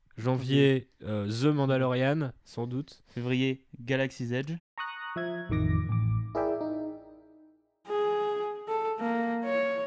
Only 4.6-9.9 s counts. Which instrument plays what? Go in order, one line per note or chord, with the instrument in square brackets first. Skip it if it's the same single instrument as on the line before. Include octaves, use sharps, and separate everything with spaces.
[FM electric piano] A#5 C#6 D#6 F#6 A#6
F3 E5 G#6
A1 F2 D#3 D6 A#6
A1 D6
E4 G#4 A#4 D5 E5 G5
D#4
[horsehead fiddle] G#4
A4
A#3
C#5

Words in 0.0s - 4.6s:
janvier, The Mandalorian, sans doute. Février, Galaxy's Edge.